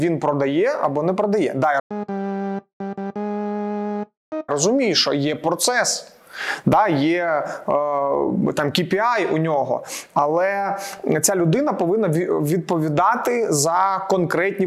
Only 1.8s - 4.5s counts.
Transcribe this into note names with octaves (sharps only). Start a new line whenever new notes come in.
G#3
G3
G3
G3
G#3
D#4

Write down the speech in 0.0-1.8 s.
він продає або не продає. Да, я